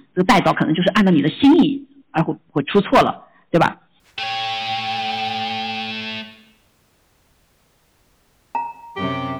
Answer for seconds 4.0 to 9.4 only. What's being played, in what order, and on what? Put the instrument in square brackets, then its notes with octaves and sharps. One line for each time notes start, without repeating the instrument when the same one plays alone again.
[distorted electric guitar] A3 C#5 [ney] G5
[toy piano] A#5
[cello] F#2 C3 [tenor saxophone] G4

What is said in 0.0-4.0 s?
这个代祷可能就是按照你的心意而会会出错了，对吧？